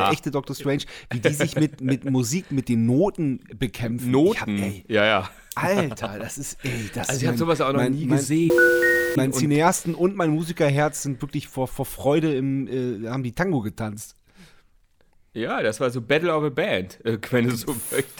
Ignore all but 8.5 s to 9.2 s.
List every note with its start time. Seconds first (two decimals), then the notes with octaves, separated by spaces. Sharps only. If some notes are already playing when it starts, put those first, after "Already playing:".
Already playing: F4 B4
8.58 F#6
8.82 A#6